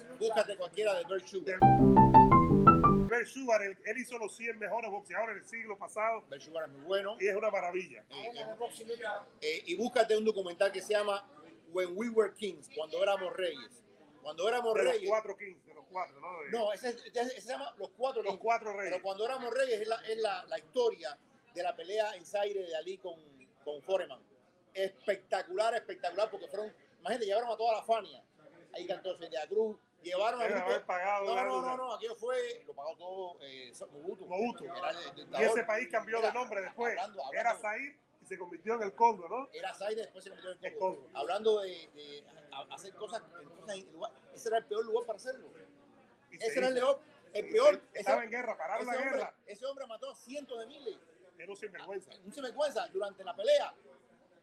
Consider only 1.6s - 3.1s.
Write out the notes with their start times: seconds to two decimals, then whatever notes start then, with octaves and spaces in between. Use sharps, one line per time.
1.62 C2 G5
1.79 C3 G3
1.96 C2 A5
2.14 C3 G3 A5
2.31 E2 C6
2.49 D3 G3
2.66 E2 E6
2.84 D3 G3 D6